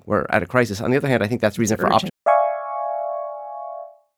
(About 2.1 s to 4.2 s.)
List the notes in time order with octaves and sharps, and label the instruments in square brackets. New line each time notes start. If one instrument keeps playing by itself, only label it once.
[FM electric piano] D5 E5 F5 G#5 C#6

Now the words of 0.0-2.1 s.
We're at a crisis. On the other hand, I think that's reason for Urgency.